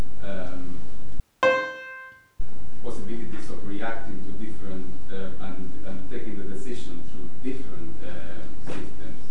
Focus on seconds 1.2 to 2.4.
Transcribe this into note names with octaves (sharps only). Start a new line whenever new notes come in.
C5